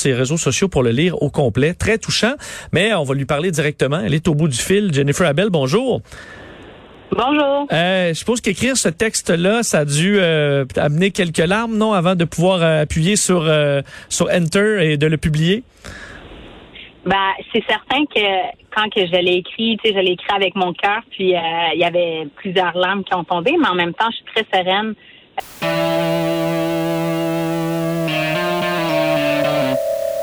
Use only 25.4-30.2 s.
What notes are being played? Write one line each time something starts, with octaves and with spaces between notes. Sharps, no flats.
E3 D5 E5
D#3 D#5 F5
F3
F3
E3
D#3 D5 E5
D3
C#5 D#5
D3
C3